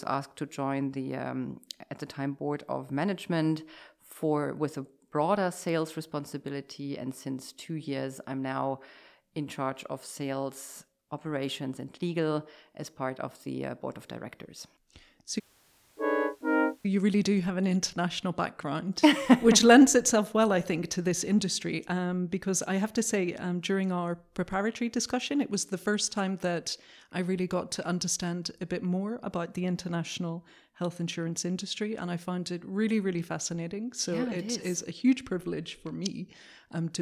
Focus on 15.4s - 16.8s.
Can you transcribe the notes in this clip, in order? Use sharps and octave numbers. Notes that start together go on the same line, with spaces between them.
D4 D#4 G#4 A4 B4 C#5
C4 D#4 A#4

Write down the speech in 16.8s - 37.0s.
you really do have an international background, which lends itself well, I think, to this industry. Um, because I have to say, um, during our preparatory discussion, it was the first time that I really got to understand a bit more about the international health insurance industry, and I found it really, really fascinating. So yeah, it, it is. is. a huge privilege for me um, to